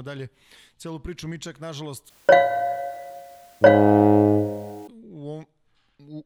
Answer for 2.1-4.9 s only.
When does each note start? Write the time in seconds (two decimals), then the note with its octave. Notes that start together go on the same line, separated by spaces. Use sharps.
2.29 C#5 F5
3.64 G#2 C#5 F5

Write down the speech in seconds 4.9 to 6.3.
u, u,